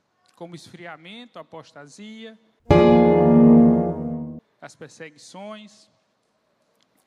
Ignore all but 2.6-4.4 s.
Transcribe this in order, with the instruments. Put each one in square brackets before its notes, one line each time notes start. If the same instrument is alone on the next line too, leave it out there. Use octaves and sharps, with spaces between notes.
[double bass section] E2 D#3 A#3 [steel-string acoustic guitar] F3 G#4 D5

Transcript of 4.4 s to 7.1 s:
as perseguições.